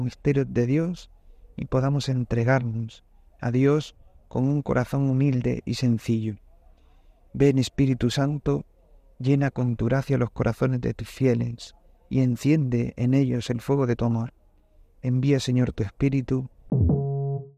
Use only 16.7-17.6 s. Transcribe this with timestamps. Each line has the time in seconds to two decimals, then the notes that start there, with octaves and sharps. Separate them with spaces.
16.72 C3
16.81 E2
16.89 C#3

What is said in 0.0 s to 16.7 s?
misterios de Dios y podamos entregarnos a Dios con un corazón humilde y sencillo. Ven Espíritu Santo, llena con tu gracia los corazones de tus fieles y enciende en ellos el fuego de tu amor. Envía Señor tu Espíritu